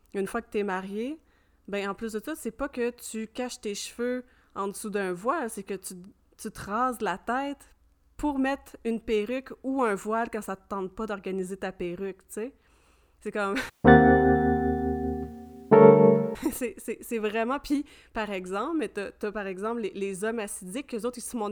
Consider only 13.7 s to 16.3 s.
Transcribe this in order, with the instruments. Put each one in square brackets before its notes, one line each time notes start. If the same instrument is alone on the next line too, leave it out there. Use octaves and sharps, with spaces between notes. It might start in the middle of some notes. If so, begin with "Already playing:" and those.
[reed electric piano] D#2 A#3 C4 G4 F#5 A6
D3 G3 A3 A4 A#4 C#5